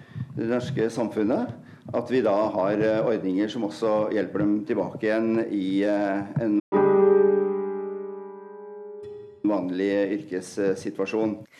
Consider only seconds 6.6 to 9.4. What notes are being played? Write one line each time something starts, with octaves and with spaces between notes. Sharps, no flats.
G3 G#3 D4 G4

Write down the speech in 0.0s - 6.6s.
det norske samfunnet, at vi da har eh, ordninger som også hjelper dem tilbake igjen i eh, en